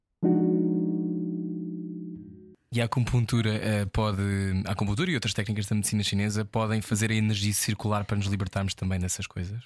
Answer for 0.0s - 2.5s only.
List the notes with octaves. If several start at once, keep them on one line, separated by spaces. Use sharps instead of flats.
F3 G#3 D4 D#4 F#4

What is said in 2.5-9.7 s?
E a acupuntura eh, pode. A acupuntura e outras técnicas da medicina chinesa podem fazer a energia circular para nos libertarmos também dessas coisas.